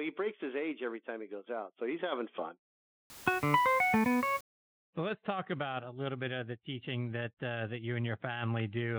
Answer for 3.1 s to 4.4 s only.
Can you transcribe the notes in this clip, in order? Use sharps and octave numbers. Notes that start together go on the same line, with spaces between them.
F#4
D3
B5
C5
F#5
A3
B3
C#5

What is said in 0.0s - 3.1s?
He breaks his age every time he goes out, so he's having fun.